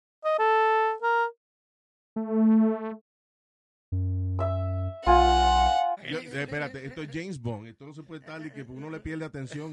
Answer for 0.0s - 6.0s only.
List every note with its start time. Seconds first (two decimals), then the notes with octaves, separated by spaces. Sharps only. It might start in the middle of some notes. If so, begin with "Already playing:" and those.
0.25 D#5
0.39 A4
1.02 A#4
2.16 A3
3.92 F#2
4.39 E5 E6
5.06 B1 F4 F#5 G#5